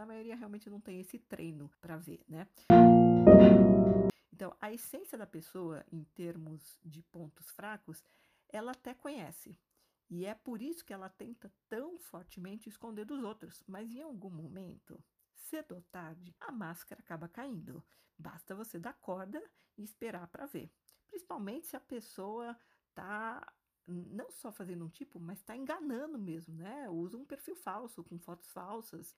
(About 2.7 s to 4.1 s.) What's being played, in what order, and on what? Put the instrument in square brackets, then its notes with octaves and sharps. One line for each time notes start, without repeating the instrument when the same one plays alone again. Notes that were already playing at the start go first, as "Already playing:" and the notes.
Already playing: [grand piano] A#2 F3 A#3 F5
C2 A#2 F#3 A#3 D#5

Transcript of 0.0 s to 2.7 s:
a maioria realmente não tem esse treino para ver, né?